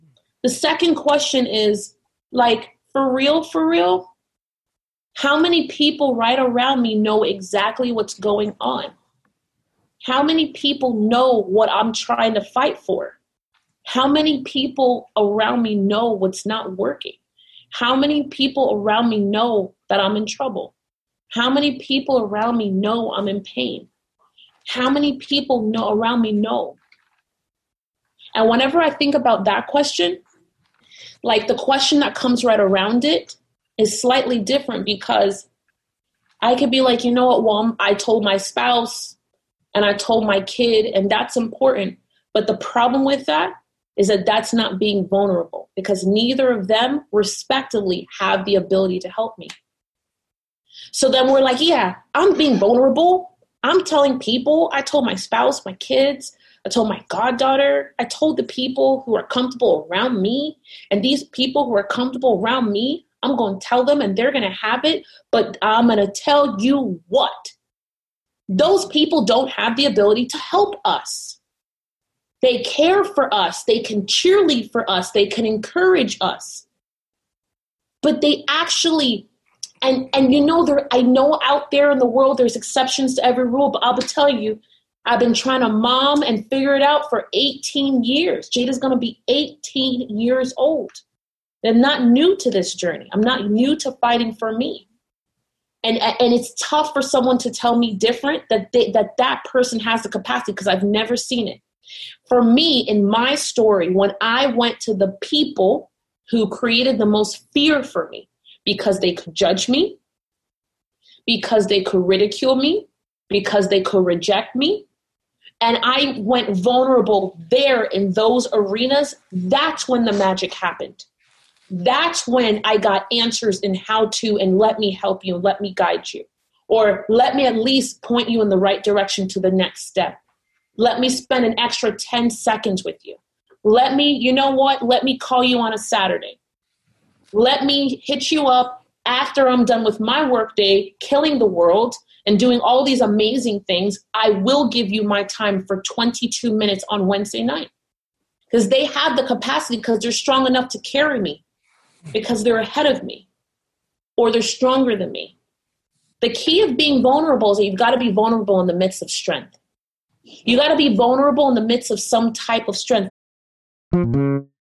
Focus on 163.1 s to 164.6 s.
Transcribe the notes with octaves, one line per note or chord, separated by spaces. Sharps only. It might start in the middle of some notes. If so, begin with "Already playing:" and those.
F3
A#2
C#3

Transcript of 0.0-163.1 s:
The second question is like for real, for real. How many people right around me know exactly what's going on? How many people know what I'm trying to fight for? How many people around me know what's not working? How many people around me know that I'm in trouble? How many people around me know I'm in pain? How many people know around me know? And whenever I think about that question, like the question that comes right around it is slightly different because I could be like, you know what, well, I told my spouse and I told my kid, and that's important. But the problem with that is that that's not being vulnerable because neither of them, respectively, have the ability to help me. So then we're like, yeah, I'm being vulnerable. I'm telling people, I told my spouse, my kids, I told my goddaughter, I told the people who are comfortable around me. And these people who are comfortable around me, I'm going to tell them and they're going to have it. But I'm going to tell you what? Those people don't have the ability to help us. They care for us. They can cheerlead for us. They can encourage us. But they actually, and, and you know, there, I know out there in the world there's exceptions to every rule, but I'll tell you, I've been trying to mom and figure it out for 18 years. Jada's going to be 18 years old. I'm not new to this journey. I'm not new to fighting for me. And, and it's tough for someone to tell me different that they, that that person has the capacity because I've never seen it. For me, in my story, when I went to the people who created the most fear for me because they could judge me, because they could ridicule me, because they could reject me, and I went vulnerable there in those arenas, that's when the magic happened. That's when I got answers in how to and let me help you, let me guide you. Or let me at least point you in the right direction to the next step. Let me spend an extra 10 seconds with you. Let me, you know what? Let me call you on a Saturday. Let me hit you up after I'm done with my workday, killing the world and doing all these amazing things. I will give you my time for 22 minutes on Wednesday night. Because they have the capacity because they're strong enough to carry me, because they're ahead of me, or they're stronger than me. The key of being vulnerable is that you've got to be vulnerable in the midst of strength. You got to be vulnerable in the midst of some type of strength.